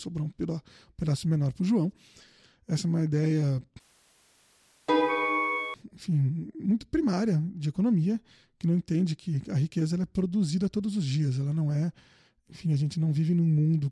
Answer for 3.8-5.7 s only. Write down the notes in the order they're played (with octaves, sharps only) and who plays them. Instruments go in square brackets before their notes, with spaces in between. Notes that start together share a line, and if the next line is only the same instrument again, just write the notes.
[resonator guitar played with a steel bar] D#4 G#4 B4
[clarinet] C#6